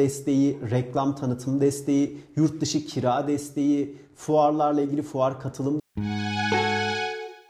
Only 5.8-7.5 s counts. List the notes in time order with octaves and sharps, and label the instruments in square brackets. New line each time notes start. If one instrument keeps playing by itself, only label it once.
[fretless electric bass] G#2 [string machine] F#5 G#5
[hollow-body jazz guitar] F#4 A4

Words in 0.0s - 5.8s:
desteği, reklam tanıtım desteği, yurt dışı kira desteği, fuarlarla ilgili fuar katılım